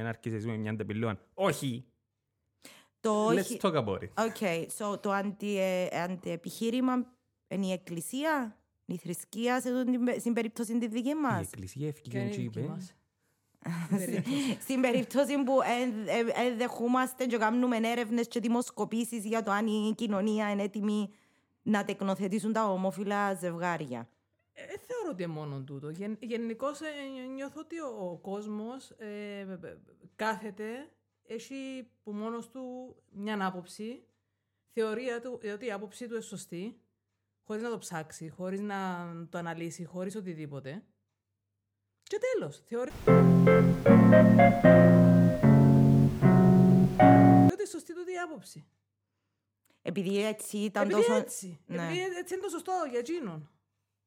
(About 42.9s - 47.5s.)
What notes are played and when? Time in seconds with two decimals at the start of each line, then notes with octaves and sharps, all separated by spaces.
43.07 C3 F3 C4 A4 C5
43.47 A4 C5
43.86 A#2 F#3 A3 C4 A#4 C#5
44.12 C5 D#5
44.39 C#5 F5
44.64 A#2 F3 C4 C5 D#5
45.43 F#2 C#3 A3
46.22 C#2 C3 F#3
47.00 C2 A#2 F#3 C#4 D#5 F#5